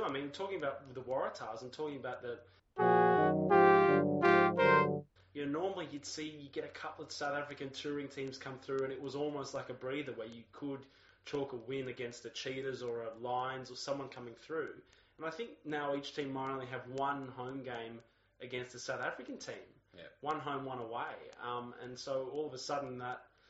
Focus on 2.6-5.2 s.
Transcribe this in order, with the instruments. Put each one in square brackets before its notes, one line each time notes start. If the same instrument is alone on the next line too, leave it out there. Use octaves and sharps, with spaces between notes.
[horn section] A#2 F3 F#4 G#4
F#2 D#3 F#3
G#2 F3 F4 G4
G2 D3 F#3
G#2 F3 F4 G4
G2 D3 F#3 A#4 C5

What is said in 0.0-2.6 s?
I mean, talking about the Waratahs and talking about the,